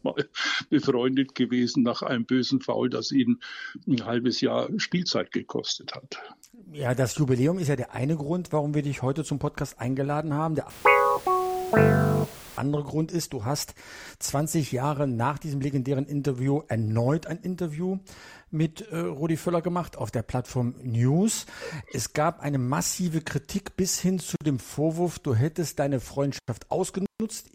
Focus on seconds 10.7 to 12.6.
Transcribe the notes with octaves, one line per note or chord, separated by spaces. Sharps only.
G#4 B4 C#5
F#4
G1 A3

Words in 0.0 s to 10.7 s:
mal befreundet gewesen nach einem bösen Foul, das ihn ein halbes Jahr Spielzeit gekostet hat. Ja, das Jubiläum ist ja der eine Grund, warum wir dich heute zum Podcast eingeladen haben. Der